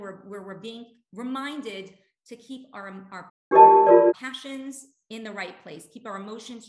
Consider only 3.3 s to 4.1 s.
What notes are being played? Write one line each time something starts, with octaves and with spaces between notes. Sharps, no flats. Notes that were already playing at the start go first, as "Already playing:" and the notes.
D4 G4 A#4 D#5 A5
F4 A#4 D5